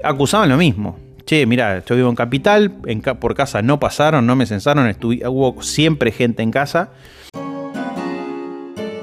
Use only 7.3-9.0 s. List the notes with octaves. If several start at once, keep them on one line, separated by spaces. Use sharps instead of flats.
D#3 C#4 C#5
G#3 B3 C4 D#4 B4 F5
C#4 F4 G#4 A5 A#5
G#3 A4 D5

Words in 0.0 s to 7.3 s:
acusaban lo mismo. Che, mira, yo vivo en Capital, por casa no pasaron, no me censaron, hubo siempre gente en casa.